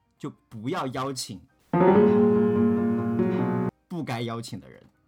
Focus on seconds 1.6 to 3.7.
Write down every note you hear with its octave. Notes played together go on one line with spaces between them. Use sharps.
F3
F#3
G3
A#2 G#3
A#2
A#2
A#2
A#2
A#2
F#3
B2